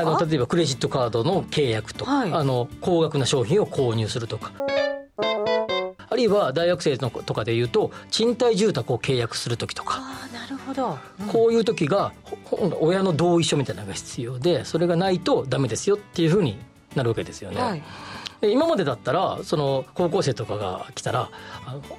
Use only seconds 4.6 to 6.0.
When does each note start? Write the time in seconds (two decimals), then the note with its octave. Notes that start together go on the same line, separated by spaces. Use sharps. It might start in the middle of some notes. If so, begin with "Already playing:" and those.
Already playing: C#4
4.69 C#5
4.77 D5
5.18 G#3
5.23 A3 C5
5.38 G#3
5.46 A3 B4
5.69 F#3 C5